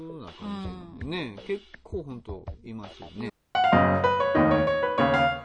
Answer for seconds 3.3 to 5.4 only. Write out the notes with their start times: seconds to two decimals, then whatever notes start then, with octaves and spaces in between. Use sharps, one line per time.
3.55 F#5
3.64 F5
3.72 F#1 F#2 C#3 D#5
4.04 B4
4.20 C#5
4.35 F1 D#2 D#3 D#5
4.51 C#5
4.67 C#5
4.83 B4
4.98 D#2 C#3 C#5
5.14 F5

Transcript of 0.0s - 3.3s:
な感じでね、結構ほんといますよね。